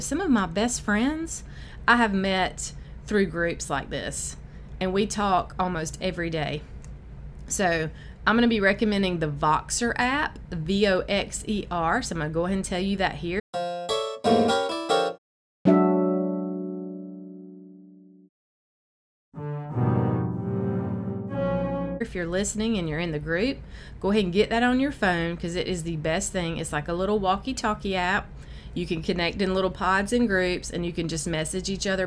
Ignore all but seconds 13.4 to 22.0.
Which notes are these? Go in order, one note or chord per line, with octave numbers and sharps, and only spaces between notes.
F3
A4 C#5 D5 E5
E2 G#2 F3 F#3 A3 A#3
C#4 G4 A#4 B4 C#5
E4 D5
F3 D4 G4 A4 A#4 C#5
F#3 G#3 D4 F#4 E5
D3
F2 G#2 B2 D#3 F3 G3
F#2 A2 C3 G3
B1 F3 C#4